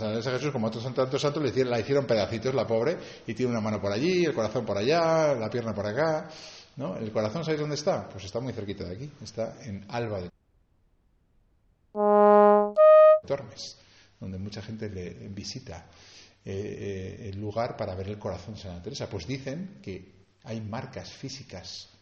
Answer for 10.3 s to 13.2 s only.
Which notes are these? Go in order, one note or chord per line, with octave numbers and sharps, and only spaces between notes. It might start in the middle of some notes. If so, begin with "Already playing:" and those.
G#3
D#5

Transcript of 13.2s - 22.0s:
Tormes, donde mucha gente le visita eh, eh, el lugar para ver el corazón de Santa Teresa. Pues dicen que hay marcas físicas